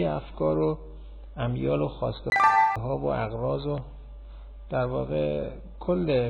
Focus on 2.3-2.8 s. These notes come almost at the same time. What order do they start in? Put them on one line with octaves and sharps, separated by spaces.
B6 G5 D6 A5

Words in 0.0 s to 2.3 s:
افکار و امیال و خواسته